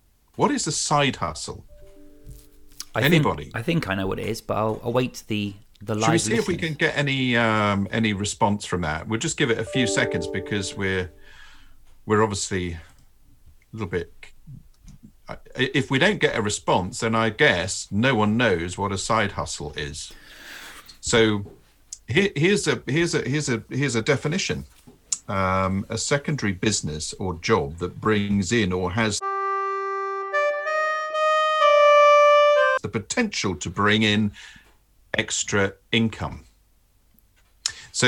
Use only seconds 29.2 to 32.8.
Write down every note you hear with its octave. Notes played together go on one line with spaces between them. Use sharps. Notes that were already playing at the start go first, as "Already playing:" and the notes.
G4
D5
D#5
D#5
D5
C5